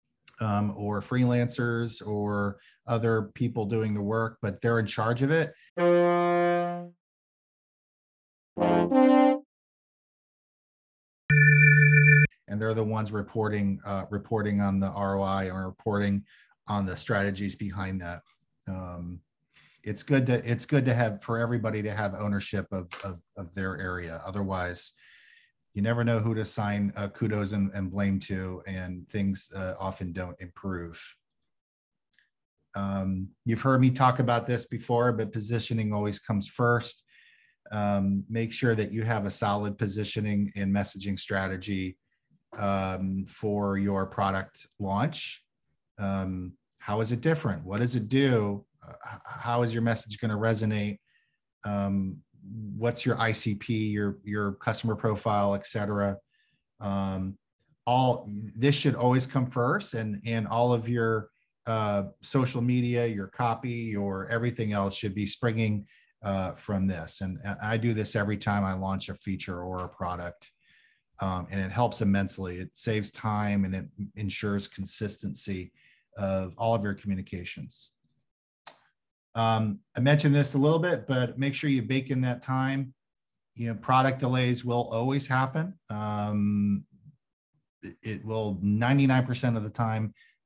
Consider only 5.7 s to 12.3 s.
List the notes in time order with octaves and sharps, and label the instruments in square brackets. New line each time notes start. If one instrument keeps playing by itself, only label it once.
[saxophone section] F3
[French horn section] F2 G#2 F3
C4 D4
[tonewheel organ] D3